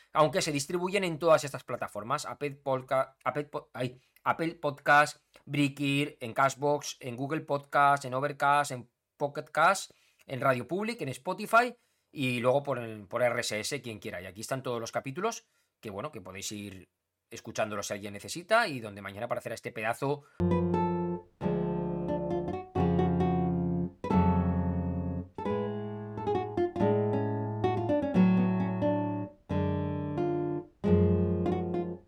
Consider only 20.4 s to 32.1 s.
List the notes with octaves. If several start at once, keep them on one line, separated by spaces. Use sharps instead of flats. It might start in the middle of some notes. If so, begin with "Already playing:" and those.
Already playing: F#2 F3
B4
A4
D2 D3 F3 G#3
D4
F4
F4
F#4
F2 C#3 F3 F#4
F#4
F#4
B4
F2 C#3 F#3 A3 A4
A4
A2 G#3 B4
A4
G#4
F#4
F4
F4
A2 G#3 D4
C#4
F#4
F4
D4
C#4
A2 F#3 A3 B3
B3
C#4
D4
F#2 D3 G#3
F4
F#2 F3 G#3
F4
F#4
F4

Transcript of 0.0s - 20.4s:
aunque se distribuyen en todas estas plataformas. Apple, Apple Podcast, Breaker, en Cashbox, en Google Podcast, en Overcast, en Pocket Cast, en Radio Public, en Spotify y luego por, por RSS, quien quiera. Y aquí están todos los capítulos que bueno, que podéis ir escuchándolo si alguien necesita y donde mañana aparecerá este pedazo